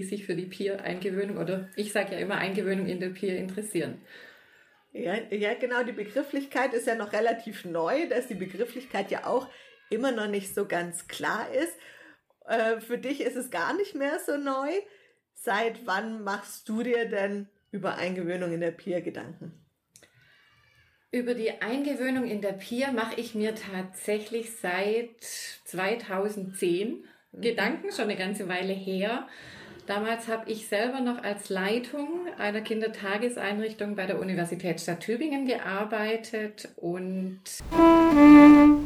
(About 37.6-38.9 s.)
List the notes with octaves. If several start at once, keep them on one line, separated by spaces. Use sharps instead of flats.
E4
D4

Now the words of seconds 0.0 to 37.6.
sich für die Peer-Eingewöhnung oder ich sage ja immer Eingewöhnung in der Peer interessieren. Ja, ja, genau, die Begrifflichkeit ist ja noch relativ neu, dass die Begrifflichkeit ja auch immer noch nicht so ganz klar ist. Äh, für dich ist es gar nicht mehr so neu. Seit wann machst du dir denn über Eingewöhnung in der Peer Gedanken? Über die Eingewöhnung in der Peer mache ich mir tatsächlich seit 2010 mhm. Gedanken, schon eine ganze Weile her. Damals habe ich selber noch als Leitung einer Kindertageseinrichtung bei der Universitätsstadt Tübingen gearbeitet und